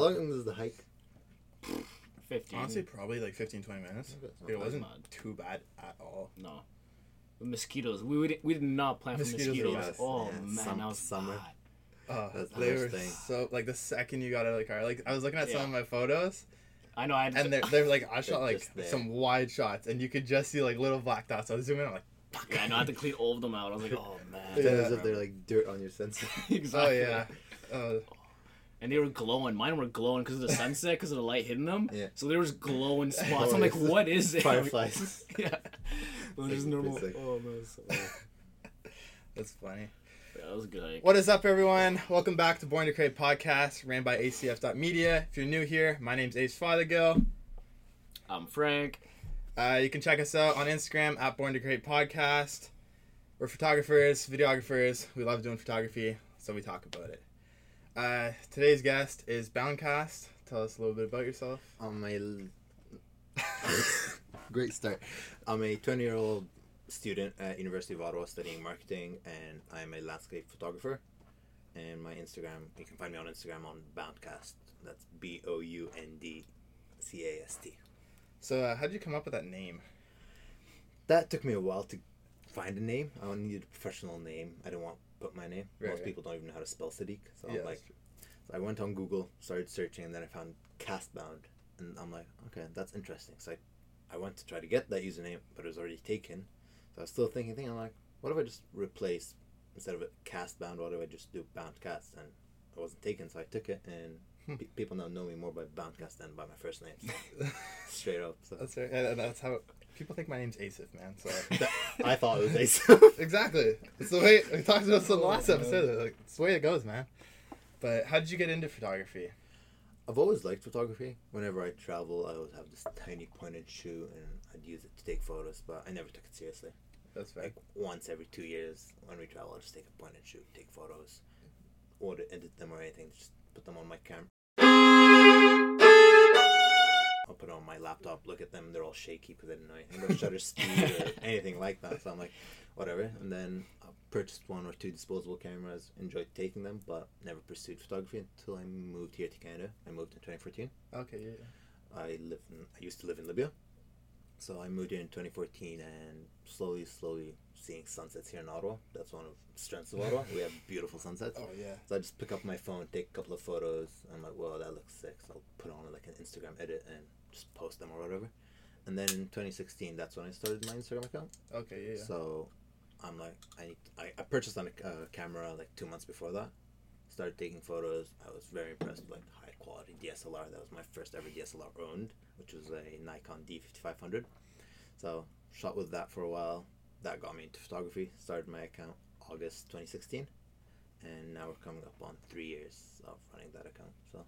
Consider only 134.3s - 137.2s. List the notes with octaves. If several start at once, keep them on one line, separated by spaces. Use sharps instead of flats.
C4 G#4
G#4 A4
F#5